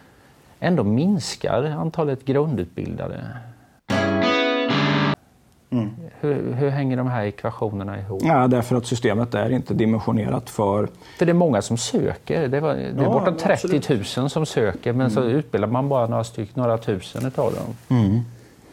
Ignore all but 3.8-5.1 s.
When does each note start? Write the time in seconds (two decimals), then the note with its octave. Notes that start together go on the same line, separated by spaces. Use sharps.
3.90 G2 C#4 E4 G#4
4.23 B3
4.70 D3 G3 G#3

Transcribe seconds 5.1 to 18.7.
Mm. Hur, hur, hänger de här ekvationerna ihop? Ja, därför att systemet är inte dimensionerat för... För det är många som söker. Det, var, det är ja, bortom 30 000 som söker men mm. så utbildar man bara några, styck, några tusen av dem. Mm.